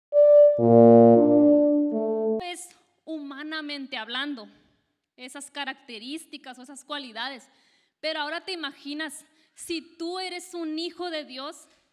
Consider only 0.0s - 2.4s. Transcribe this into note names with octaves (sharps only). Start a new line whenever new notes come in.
D5
A#2
D4
A3